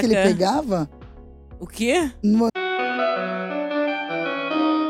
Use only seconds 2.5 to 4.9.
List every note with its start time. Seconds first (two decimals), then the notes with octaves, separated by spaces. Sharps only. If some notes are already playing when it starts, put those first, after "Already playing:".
2.55 F#4
2.78 B3
2.99 E5
3.16 F#3
3.50 D4
3.70 D4
3.87 G5
4.09 E3
4.25 C#4
4.50 D#4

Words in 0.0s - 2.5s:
que ele peteca. pegava? O quê? No-